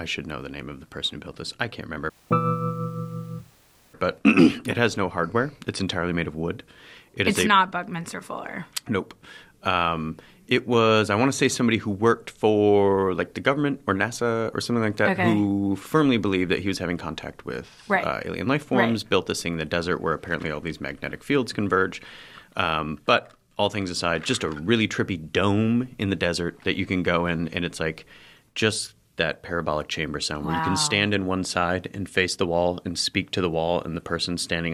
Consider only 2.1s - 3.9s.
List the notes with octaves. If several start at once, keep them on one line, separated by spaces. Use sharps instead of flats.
A#2 E3 B4 D6 E6